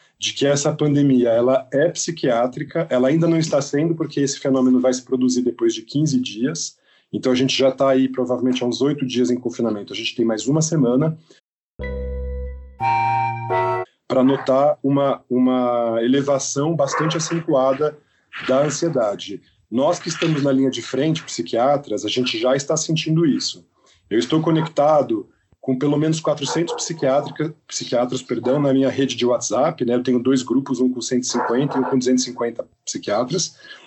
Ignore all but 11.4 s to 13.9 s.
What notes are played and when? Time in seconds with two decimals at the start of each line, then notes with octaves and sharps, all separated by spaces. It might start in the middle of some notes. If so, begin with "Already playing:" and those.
11.79 C2 B4 B6
12.81 A#2 G5 A#5
13.50 F#4 A#4 E5 F#5 A#5